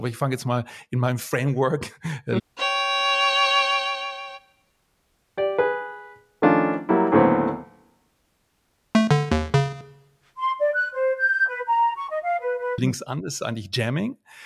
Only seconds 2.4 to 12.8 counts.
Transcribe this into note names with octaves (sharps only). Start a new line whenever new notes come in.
C#5 G5
G4 D5
G#4 B4
D#3 F3 A3 C#4 D4 F4
F#3 G3 A#3 E4
D#2 A2 D3 F#3 B3 C4
A3
D3
D#2
C#3
C6
D5
F#6
C5
G6
B4
A#5
C#6
D#5
F5
B4
B4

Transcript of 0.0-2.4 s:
Aber ich fange jetzt mal in meinem Framework äh, mhm.